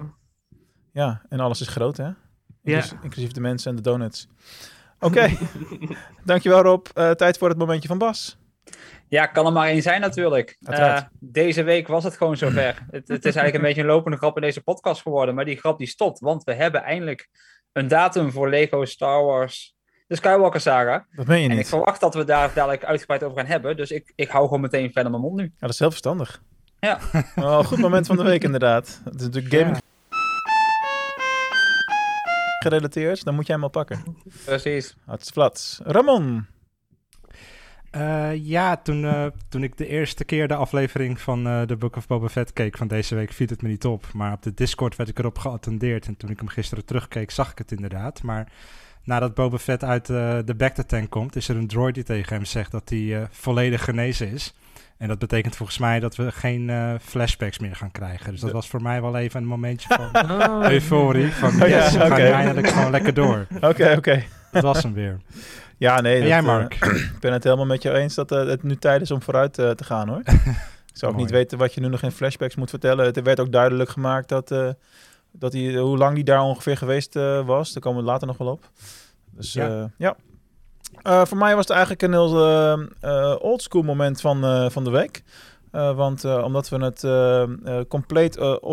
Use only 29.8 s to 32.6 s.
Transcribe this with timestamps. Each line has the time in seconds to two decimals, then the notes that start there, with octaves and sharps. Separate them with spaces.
30.14 E6
30.47 A5
30.84 C#5
31.19 C5
31.54 G6
31.90 G#5
32.26 F5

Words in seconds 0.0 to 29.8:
oh. Ja, en alles is groot, hè? Ja. Inclus- Inclusief de mensen en de donuts. Oké, dankjewel Rob. Eh, tijd voor het momentje van Bas. Ja, kan er maar één zijn natuurlijk. Eh, deze week was het gewoon zover. het, het is eigenlijk een beetje een lopende grap in deze podcast geworden, maar die grap die stopt, want we hebben eindelijk een datum voor Lego Star Wars, de Skywalker saga. Dat meen je En ik niet. verwacht dat we daar dadelijk uitgebreid over gaan hebben, dus ik, ik hou gewoon meteen verder mijn mond nu. Ja, dat is heel verstandig. Ja. Wel een goed moment van de week inderdaad. Het is natuurlijk gaming Ja.